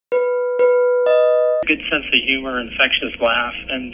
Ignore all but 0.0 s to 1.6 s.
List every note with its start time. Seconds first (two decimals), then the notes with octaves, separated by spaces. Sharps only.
0.12 B4
0.59 B4
1.06 D#5